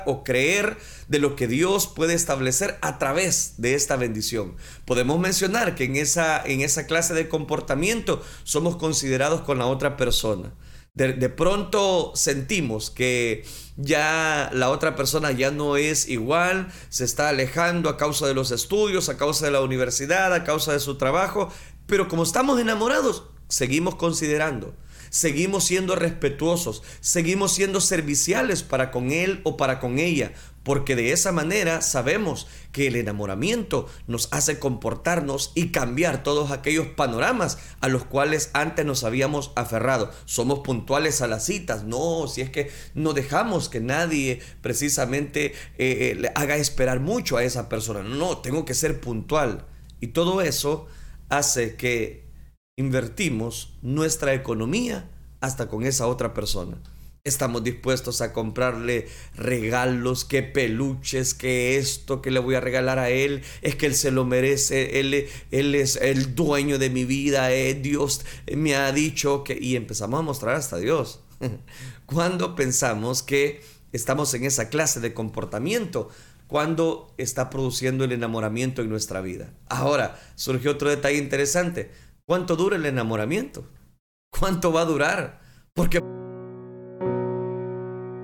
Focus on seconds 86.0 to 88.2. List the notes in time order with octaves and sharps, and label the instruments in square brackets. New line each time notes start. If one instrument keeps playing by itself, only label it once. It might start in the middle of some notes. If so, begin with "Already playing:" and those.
Already playing: [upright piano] B2 F#3 C#5
B2 F#3